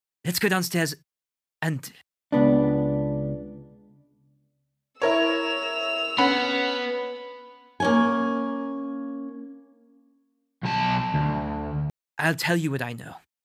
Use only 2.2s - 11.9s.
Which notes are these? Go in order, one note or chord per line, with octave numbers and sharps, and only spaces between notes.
C#2 B3 D4
E4 A#4 C#5 E6 F7
B3 C#4 F#5 B5
A#3 C#4 G#5
B1 A5
D2